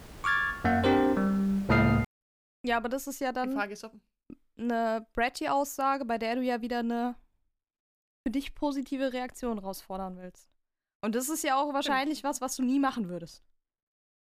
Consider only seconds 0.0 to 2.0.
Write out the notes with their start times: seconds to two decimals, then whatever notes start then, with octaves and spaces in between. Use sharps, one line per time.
0.24 C#6 D6 F6 G#6 A6
0.64 F#2 A#3 F#5
0.84 C4 D4 G4 A#4 C5
1.17 G3
1.69 C#2 A2 A#3 D#6 F6 C7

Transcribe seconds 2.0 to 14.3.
Ja, aber das ist ja die dann Frage ist, ob. eine Bratty-Aussage, bei der du ja wieder eine für dich positive Reaktion rausfordern willst. Und das ist ja auch wahrscheinlich was, was du nie machen würdest.